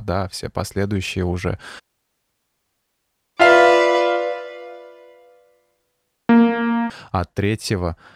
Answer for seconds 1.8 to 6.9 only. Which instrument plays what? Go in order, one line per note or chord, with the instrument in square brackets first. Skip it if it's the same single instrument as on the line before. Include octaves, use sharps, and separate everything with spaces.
[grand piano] F4 E5 F5 [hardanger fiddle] B4 D5
[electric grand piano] A#3